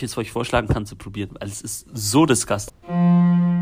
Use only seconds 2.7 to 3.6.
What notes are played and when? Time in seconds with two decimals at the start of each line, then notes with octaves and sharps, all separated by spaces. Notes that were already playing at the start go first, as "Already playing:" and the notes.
2.85 F3